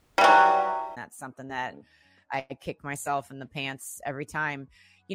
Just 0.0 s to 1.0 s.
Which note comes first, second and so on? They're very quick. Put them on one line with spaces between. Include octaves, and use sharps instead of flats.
G3 E3 F#3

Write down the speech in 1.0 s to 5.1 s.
that's something that mm. I kick myself in the pants every time. You